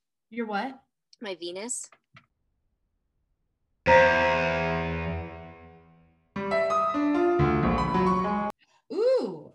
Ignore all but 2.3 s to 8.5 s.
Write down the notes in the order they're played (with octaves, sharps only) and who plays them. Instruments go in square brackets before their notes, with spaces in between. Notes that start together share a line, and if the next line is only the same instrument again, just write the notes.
[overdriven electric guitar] E2 [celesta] C5 A#5
[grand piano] G3
E5
D#6
D4
F4
D2
A#1
B5
F#3
C#6
G#3